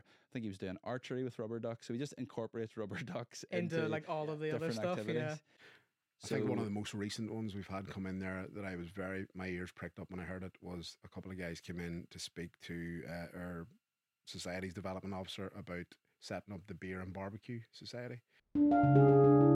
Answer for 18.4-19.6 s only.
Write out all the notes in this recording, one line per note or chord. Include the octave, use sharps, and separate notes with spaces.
D4
F5
C#3
G#4
G#4
D4
E4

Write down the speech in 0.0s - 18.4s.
I think he was doing archery with rubber ducks. So he just incorporates rubber ducks into, Into, like all of the other different stuff. activities. Yeah. I think one of the most recent ones we've had come in there that I was very my ears pricked up when I heard it was a couple of guys came in to speak to uh, our society's development officer about setting up the beer and barbecue society,